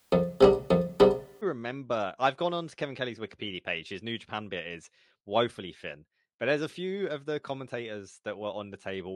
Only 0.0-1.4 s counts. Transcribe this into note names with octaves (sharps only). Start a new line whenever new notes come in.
F2
C3 G3 B3 D4
F2
C3 G3 B3 D4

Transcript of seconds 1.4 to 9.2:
remember? I've gone on to Kevin Kelly's Wikipedia page. His New Japan bit is woefully thin. But there's a few of the commentators that were on the table